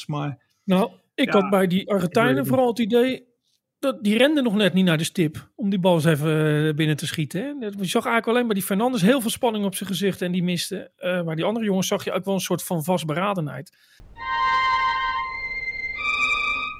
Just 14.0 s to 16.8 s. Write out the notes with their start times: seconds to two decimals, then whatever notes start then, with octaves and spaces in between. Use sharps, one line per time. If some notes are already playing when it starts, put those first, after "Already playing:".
14.21 A#5 C6 G6
15.18 C7
15.99 D6 D#6 D7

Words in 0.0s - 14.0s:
Maar Nou, ik Ja, had bij die Argentijnen vooral het idee dat die renden nog net niet naar de stip om die bal eens even eh, binnen te schieten. Hè. Je zag eigenlijk alleen bij die Fernandes heel veel spanning op zijn gezicht en die miste. Maar die andere jongens zag je ook wel een soort van vastberadenheid.